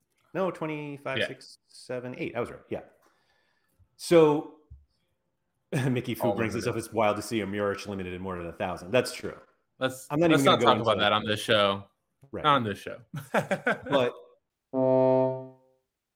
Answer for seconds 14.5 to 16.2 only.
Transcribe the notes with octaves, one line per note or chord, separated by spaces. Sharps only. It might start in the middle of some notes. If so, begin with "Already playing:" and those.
C3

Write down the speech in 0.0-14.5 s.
No, 25, Yeah. 6, 7, 8. I was right. Yeah. So Mickey Fu All brings over this up. It's wild to see a Muric limited in more than a thousand. That's true. Let's I'm not let's even not gonna talk about into that on this show. Right. Not on this show. but